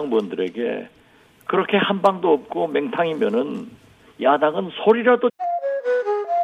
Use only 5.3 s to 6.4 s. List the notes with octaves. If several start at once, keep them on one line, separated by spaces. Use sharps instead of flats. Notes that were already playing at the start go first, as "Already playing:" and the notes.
F#5
F5
C#5
B4
G#4
F5